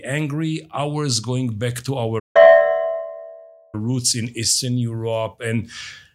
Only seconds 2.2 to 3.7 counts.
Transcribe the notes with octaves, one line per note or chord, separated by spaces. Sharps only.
A#4 D5 E5 F#5 C6